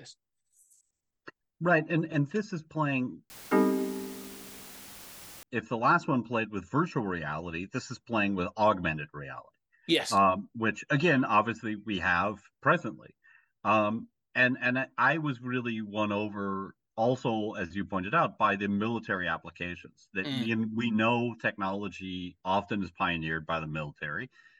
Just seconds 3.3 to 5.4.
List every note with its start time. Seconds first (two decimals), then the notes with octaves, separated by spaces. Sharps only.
3.51 G3 B3 C4 D#4 G4 A4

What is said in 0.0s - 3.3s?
This. Right, and and this is playing.